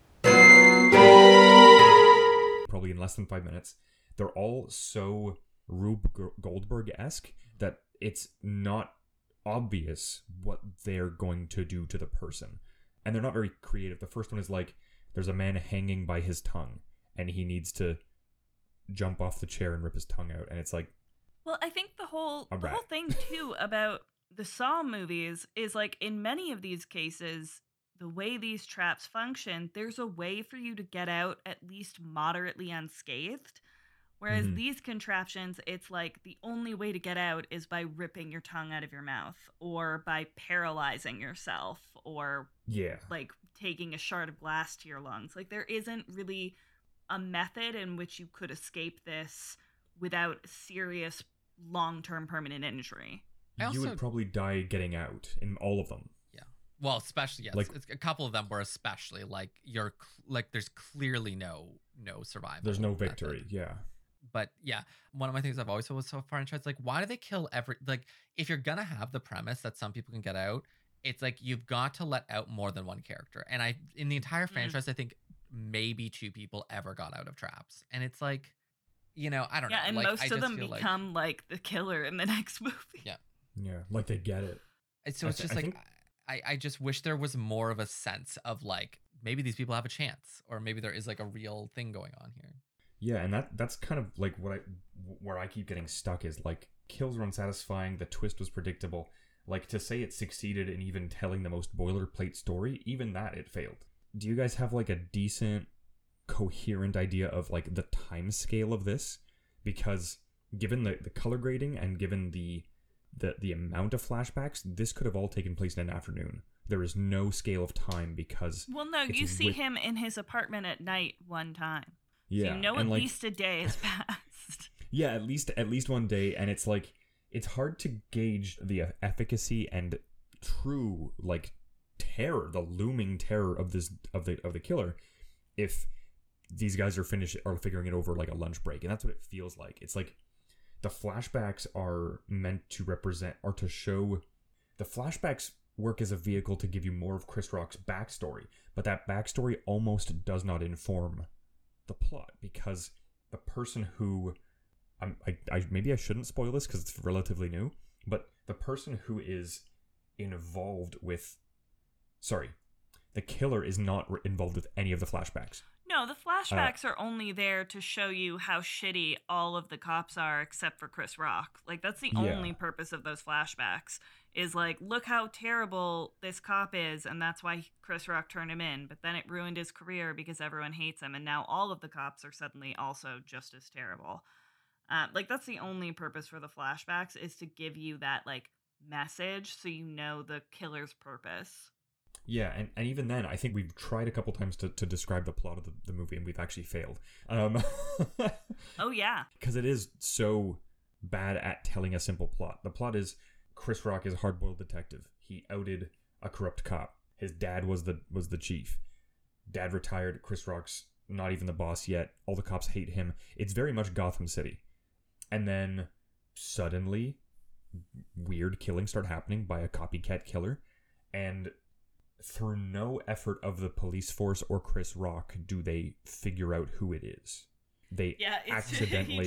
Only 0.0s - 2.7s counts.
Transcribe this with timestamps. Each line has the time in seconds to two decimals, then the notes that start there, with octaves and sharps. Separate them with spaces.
0.24 F#3 B3 F4 C7
0.92 G3 B3 G4 A#4 B5
1.79 G#4